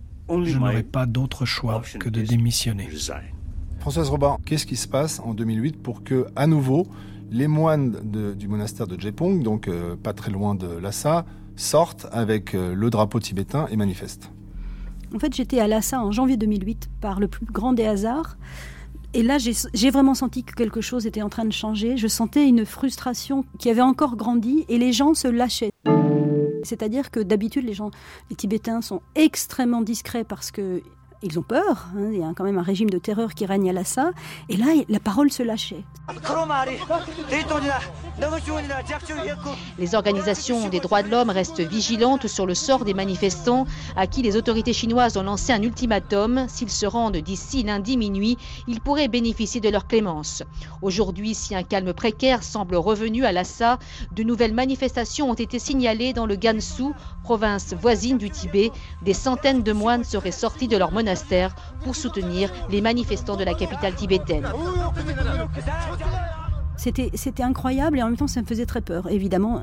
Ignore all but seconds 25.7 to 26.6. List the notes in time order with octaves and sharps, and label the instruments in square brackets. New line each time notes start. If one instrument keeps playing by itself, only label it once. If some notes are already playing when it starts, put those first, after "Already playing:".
[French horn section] D3 [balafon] E3 G3 B3 [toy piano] D#4 [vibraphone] A4